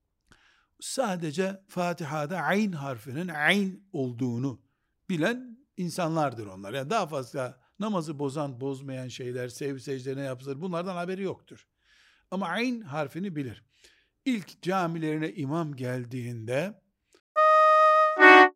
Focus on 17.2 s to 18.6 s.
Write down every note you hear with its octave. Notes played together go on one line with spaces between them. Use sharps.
D#5
D4 D#4 F#4